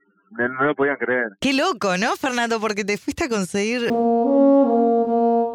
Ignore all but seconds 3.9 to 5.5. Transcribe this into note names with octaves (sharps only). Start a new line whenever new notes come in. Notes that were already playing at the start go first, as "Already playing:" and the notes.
Already playing: A#3
C#4
A#3
A#3